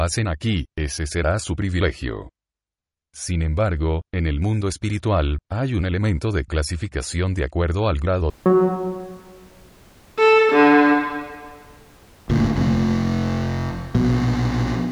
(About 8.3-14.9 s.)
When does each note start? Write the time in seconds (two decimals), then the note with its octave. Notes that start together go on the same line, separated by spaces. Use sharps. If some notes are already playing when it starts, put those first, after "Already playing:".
8.46 F#3
10.19 A4
10.52 D3
12.29 F#1 D2 A#2
12.56 F1
13.95 A#1 B2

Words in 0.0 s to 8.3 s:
hacen aquí, ese será su privilegio. Sin embargo, en el mundo espiritual, hay un elemento de clasificación de acuerdo al grado